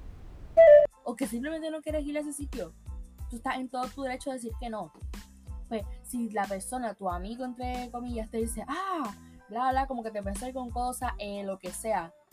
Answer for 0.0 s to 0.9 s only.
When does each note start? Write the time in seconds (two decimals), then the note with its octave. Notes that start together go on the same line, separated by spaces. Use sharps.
0.57 E5
0.67 D5